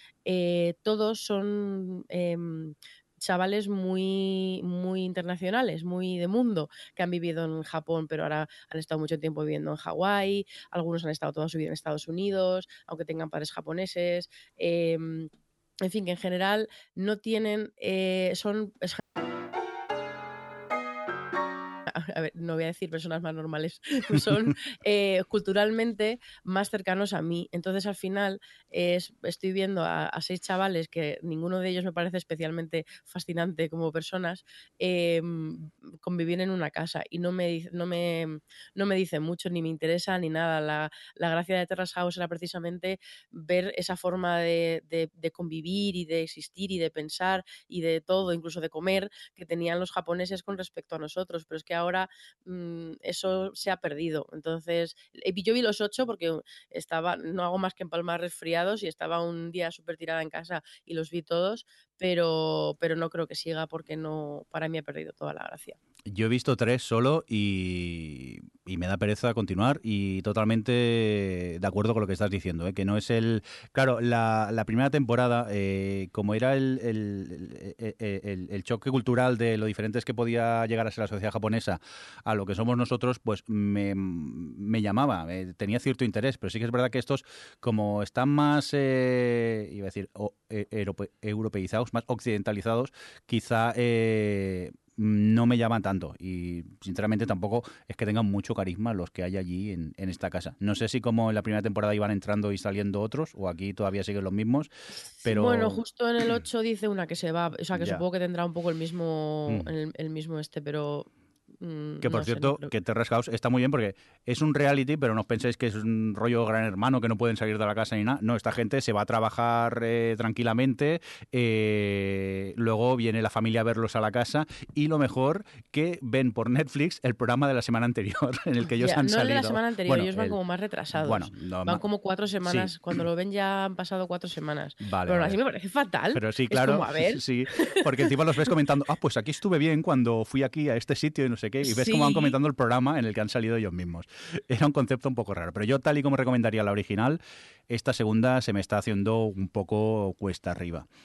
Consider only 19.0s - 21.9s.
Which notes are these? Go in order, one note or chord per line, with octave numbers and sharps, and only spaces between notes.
G2 A#2 F3 B3 E4 F7
F4 F#4 A4 A#4 G5
F1 D4 G#4 F7
B3 D#5 G#5 D#6 C7
F#1 F#3 E6 G6
F#3 C#4 D5 A#5 C#6 A#6